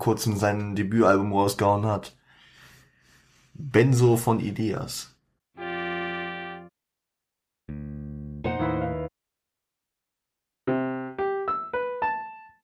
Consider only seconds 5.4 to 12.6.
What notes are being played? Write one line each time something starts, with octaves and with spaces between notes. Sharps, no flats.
F2 F4 G4 D5
D2
F2 B2 A#3 D#4 C5 F#5
D#2 A2 E4 B4
F5
C3
G4
E6
B4
A5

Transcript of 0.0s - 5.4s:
kurzem sein Debütalbum rausgehauen hat. Benzo von Ideas.